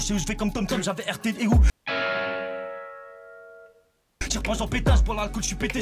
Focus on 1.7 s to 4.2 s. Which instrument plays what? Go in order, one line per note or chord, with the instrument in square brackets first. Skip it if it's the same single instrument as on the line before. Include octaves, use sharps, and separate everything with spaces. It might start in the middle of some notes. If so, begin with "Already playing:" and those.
[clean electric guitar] A#4 C5 C#5 E5 G#5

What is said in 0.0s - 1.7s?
Sais où je vais comme Tom Tom, j'avais RT et où?